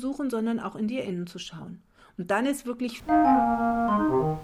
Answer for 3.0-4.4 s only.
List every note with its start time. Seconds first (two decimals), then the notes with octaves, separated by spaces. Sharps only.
3.08 D#4 F5
3.24 C4 G#5
3.35 A#3
3.46 A#3
3.56 A#3
3.73 A#3
3.88 G#3 C6
3.99 D#4
4.09 C3
4.20 D#3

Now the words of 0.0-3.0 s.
suchen, sondern auch in dir innen zu schauen. Und dann ist wirklich